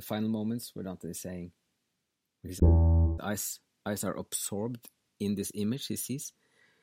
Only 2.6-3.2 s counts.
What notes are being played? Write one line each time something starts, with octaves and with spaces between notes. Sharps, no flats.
E2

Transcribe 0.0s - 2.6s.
final moments where Dante is saying, his